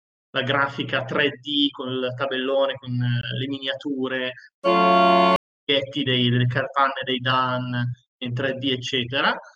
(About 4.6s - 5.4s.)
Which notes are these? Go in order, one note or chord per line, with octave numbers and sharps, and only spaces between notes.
F#3 A3 C#4 F4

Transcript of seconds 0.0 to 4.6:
la grafica 3D con il tabellone, con le miniature,